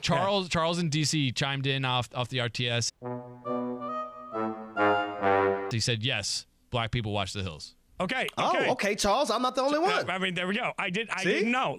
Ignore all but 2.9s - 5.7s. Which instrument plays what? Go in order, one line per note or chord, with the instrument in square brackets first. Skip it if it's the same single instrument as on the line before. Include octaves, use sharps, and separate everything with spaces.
[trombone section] B2
[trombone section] B2 [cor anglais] D5
[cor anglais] D5
D#5
[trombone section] A2 [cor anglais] E5
[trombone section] G#2 [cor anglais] F5
[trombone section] G2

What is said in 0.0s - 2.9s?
Charles Charles in DC chimed in off off the RTS.